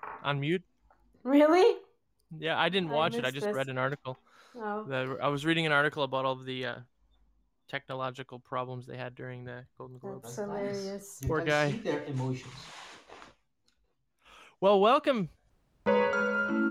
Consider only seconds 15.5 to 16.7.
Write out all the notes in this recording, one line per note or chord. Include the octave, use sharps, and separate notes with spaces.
G#3 B4 C#5 A#5
F6
A3 C#4 E4